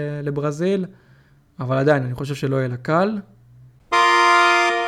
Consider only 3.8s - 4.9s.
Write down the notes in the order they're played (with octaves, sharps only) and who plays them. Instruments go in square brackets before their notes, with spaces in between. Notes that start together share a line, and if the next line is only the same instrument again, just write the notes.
[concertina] F4 A#4 F5 C6 D6 D#6